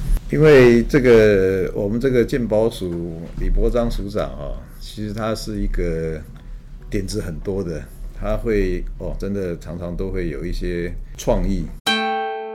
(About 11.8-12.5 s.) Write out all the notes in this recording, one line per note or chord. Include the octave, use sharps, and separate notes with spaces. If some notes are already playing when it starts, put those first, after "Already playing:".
A3 G5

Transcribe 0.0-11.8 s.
因为这个我们这个鉴宝署李伯章署长啊，其实他是一个点子很多的，他会哦，真的常常都会有一些创意，